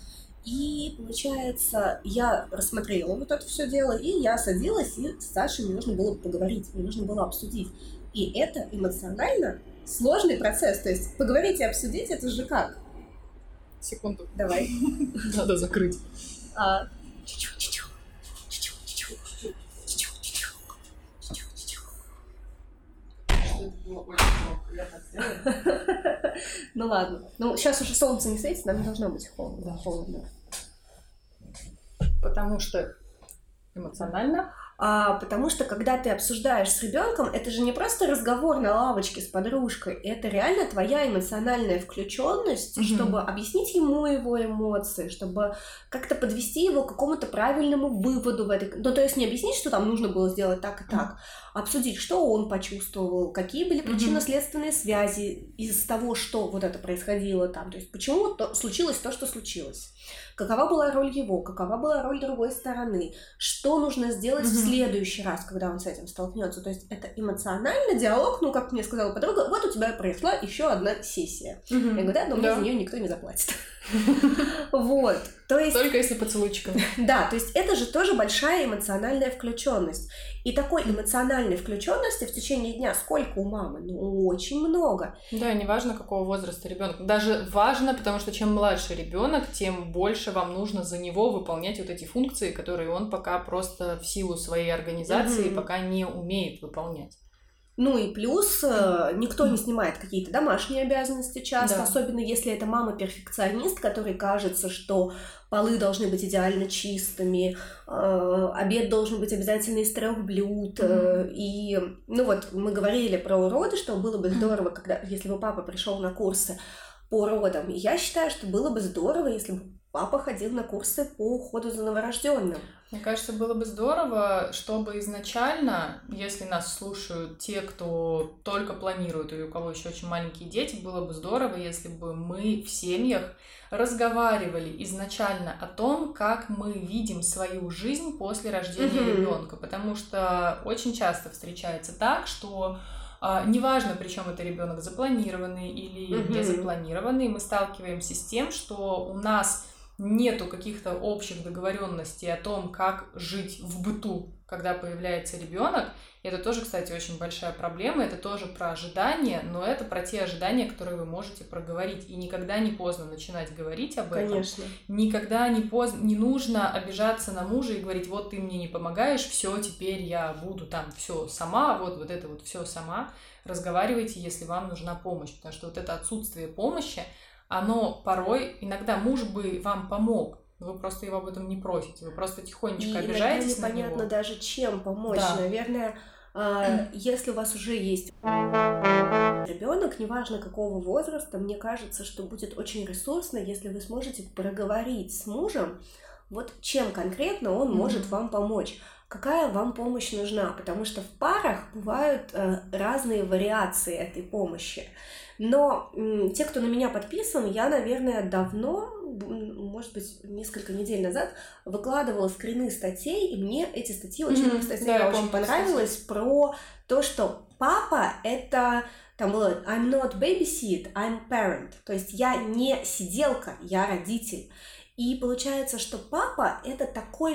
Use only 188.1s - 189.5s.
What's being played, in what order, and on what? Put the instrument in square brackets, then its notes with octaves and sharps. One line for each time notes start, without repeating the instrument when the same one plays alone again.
[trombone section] A2 E3 A3
A3
G3
A3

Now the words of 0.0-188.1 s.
И, получается, я рассмотрела вот это все дело, и я садилась, и с Сашей мне нужно было поговорить, мне нужно было обсудить. И это эмоционально сложный процесс. То есть поговорить и обсудить, это же как? Секунду. Давай. Надо закрыть. Ну ладно. Ну, сейчас уже солнце не светит, нам не должно быть холодно. холодно. Потому что эмоционально а, потому что когда ты обсуждаешь с ребенком, это же не просто разговор на лавочке с подружкой, это реально твоя эмоциональная включенность, mm-hmm. чтобы объяснить ему его эмоции, чтобы как-то подвести его к какому-то правильному выводу в этой. Ну, то есть не объяснить, что там нужно было сделать так и так, mm-hmm. обсудить, что он почувствовал, какие были причинно-следственные связи из того, что вот это происходило там, то есть почему то, случилось то, что случилось какова была роль его, какова была роль другой стороны, что нужно сделать mm-hmm. Следующий раз, когда он с этим столкнется. То есть это эмоциональный диалог, ну, как мне сказала подруга, вот у тебя прошла еще одна сессия. Я говорю, да, но мне за нее никто не заплатит. Вот. То есть... Только если поцелуйчиком. Да, то есть это же тоже большая эмоциональная включенность. И такой эмоциональной включенности в течение дня сколько у мамы? Ну, очень много. Да, неважно, какого возраста ребенок. Даже важно, потому что чем младше ребенок, тем больше вам нужно за него выполнять вот эти функции, которые он пока просто в силу своей организации mm-hmm. пока не умеет выполнять. Ну и плюс э, никто не снимает какие-то домашние обязанности часто, да. особенно если это мама-перфекционист, которой кажется, что полы должны быть идеально чистыми, э, обед должен быть обязательно из трех блюд. Mm-hmm. И, ну вот, мы говорили про уроды, что было бы здорово, когда, если бы папа пришел на курсы по родам. Я считаю, что было бы здорово, если бы папа ходил на курсы по уходу за новорожденным. Мне кажется, было бы здорово, чтобы изначально, если нас слушают те, кто только планирует или у кого еще очень маленькие дети, было бы здорово, если бы мы в семьях разговаривали изначально о том, как мы видим свою жизнь после рождения mm-hmm. ребенка, потому что очень часто встречается так, что а, неважно, причем это ребенок запланированный или mm-hmm. не запланированный, мы сталкиваемся с тем, что у нас нету каких-то общих договоренностей о том, как жить в быту, когда появляется ребенок. Это тоже, кстати, очень большая проблема. Это тоже про ожидания, но это про те ожидания, которые вы можете проговорить. И никогда не поздно начинать говорить об этом. Конечно. Никогда не поздно, не нужно обижаться на мужа и говорить, вот ты мне не помогаешь, все, теперь я буду там все сама, вот вот это вот все сама. Разговаривайте, если вам нужна помощь, потому что вот это отсутствие помощи, оно порой, иногда муж бы вам помог, вы просто его об этом не просите, вы просто тихонечко и обижаетесь на него. непонятно даже чем помочь. Да. Наверное, а, если у вас уже есть